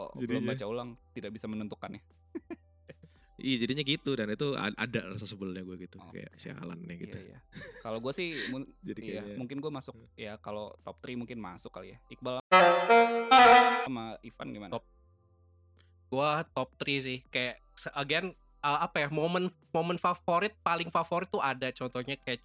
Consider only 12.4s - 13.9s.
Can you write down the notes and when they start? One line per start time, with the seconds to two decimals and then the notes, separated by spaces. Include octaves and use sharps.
12.53 F#3
12.60 F3
12.89 A#3
13.31 C4
13.38 B3
13.46 A#3
13.53 B3